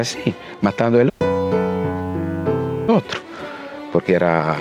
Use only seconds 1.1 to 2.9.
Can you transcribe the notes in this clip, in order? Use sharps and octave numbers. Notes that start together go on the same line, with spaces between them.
F#2 B4
F#2 A4
F#2
E3
C3 A4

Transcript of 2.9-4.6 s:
otro, porque era